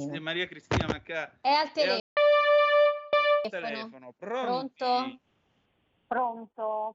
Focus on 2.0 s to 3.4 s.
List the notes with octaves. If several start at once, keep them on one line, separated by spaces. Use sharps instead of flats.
D5
D5